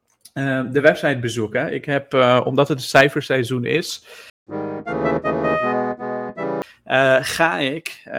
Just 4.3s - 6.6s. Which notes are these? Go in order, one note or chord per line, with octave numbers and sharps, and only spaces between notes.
G#2 D#3 G3
D#2 C#3 E3 A3 F5
E5
D#2 C#3 E3 A3 D#5
D#5
B2 G#3 B3
B2 G#3 B3
C#3 E3 G3 E5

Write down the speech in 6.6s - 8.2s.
uh, ga ik